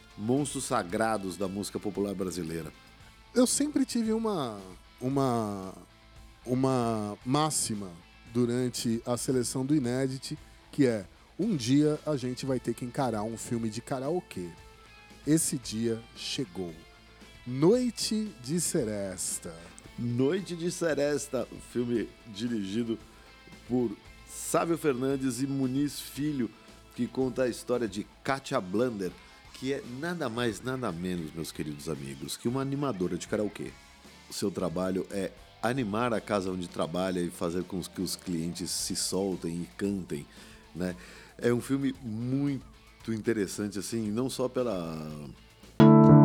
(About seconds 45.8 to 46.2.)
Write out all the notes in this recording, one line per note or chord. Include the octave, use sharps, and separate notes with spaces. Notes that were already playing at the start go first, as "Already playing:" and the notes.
Already playing: D3 A3 E4
D3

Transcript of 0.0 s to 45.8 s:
monstros sagrados da música popular brasileira. Eu sempre tive uma uma uma máxima durante a seleção do Inédit, que é um dia a gente vai ter que encarar um filme de karaokê. Esse dia chegou. Noite de Seresta. Noite de Seresta, filme dirigido por Sávio Fernandes e Muniz Filho, que conta a história de Katia Blander, que é nada mais, nada menos, meus queridos amigos, que uma animadora de karaokê. O seu trabalho é animar a casa onde trabalha e fazer com que os clientes se soltem e cantem, né? É um filme muito interessante, assim, não só pela